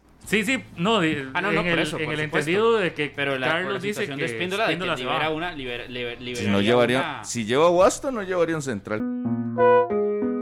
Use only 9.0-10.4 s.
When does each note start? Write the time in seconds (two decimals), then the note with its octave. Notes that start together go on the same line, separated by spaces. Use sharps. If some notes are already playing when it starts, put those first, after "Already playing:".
Already playing: B3
9.25 A#2
9.58 F4 B4
9.90 G#3
10.22 B3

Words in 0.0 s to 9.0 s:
Sí, sí, no, ah, no, en, por el, eso, en por el entendido de que Pero la, Carlos dice que Espíndola, de que libera va. una, liber- liber- Si no llevaría, una- si lleva a Waston, no llevaría un central.